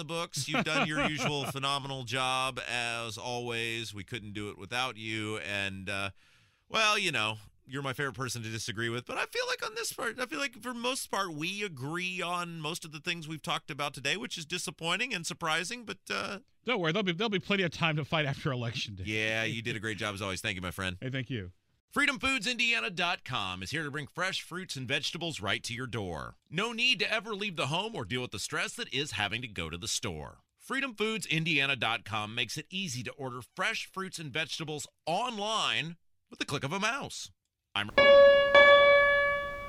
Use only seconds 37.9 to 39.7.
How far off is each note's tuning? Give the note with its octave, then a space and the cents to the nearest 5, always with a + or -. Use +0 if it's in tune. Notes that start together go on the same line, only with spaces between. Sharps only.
C#5 +25
C#5 +45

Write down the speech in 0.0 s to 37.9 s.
the books. You've done your usual phenomenal job as always. We couldn't do it without you. And uh, well, you know, you're my favorite person to disagree with, but I feel like on this part, I feel like for most part we agree on most of the things we've talked about today, which is disappointing and surprising. But uh, don't worry, there'll be there'll be plenty of time to fight after election day. Yeah, you did a great job as always. Thank you, my friend. Hey, thank you. FreedomFoodsIndiana.com is here to bring fresh fruits and vegetables right to your door. No need to ever leave the home or deal with the stress that is having to go to the store. FreedomFoodsIndiana.com makes it easy to order fresh fruits and vegetables online with the click of a mouse. I'm